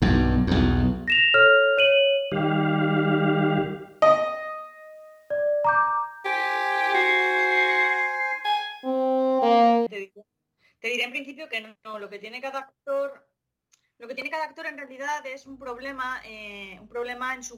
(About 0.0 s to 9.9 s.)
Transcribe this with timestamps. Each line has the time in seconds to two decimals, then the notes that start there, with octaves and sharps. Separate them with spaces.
0.02 B1 G2
0.47 B1 E2
1.08 A#6 E7 F7
1.34 A4 C#5 F6 F7
1.78 C#5 D#7 F#7
2.32 D#3 G3 G4 F5
4.02 D#5
5.30 D5
5.64 A#5 D6 G6
6.25 G4 C5 G#5
6.94 F#4 C7
8.45 G#5
8.84 C4
9.42 A#3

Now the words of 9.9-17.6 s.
te, diría, te diría en principio que no. Lo que tiene cada actor, lo que tiene cada actor en realidad es un problema, eh, un problema en su